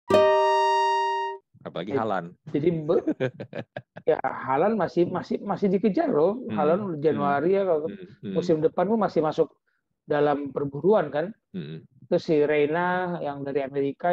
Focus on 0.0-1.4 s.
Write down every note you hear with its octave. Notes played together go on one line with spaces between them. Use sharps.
G4 D#5 A#5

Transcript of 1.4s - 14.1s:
Apalagi Halan. Jadi ya Halan masih masih masih dikejar loh. Hmm. Halan Januari ya kalau hmm. hmm. musim depan pun masih masuk dalam perburuan kan. Hmm. Terus si Reina yang dari Amerika